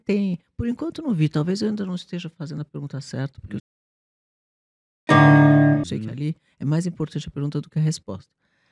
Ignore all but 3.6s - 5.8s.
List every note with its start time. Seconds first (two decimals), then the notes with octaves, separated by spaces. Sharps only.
5.09 A2 D3 D#4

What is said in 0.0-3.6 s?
tem. Por enquanto não vi, talvez eu ainda não esteja fazendo a pergunta certa, porque eu